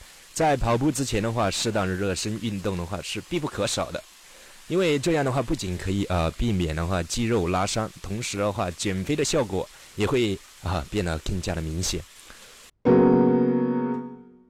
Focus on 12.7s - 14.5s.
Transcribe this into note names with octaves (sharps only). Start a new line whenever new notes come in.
C#3 F#3 A#3 B3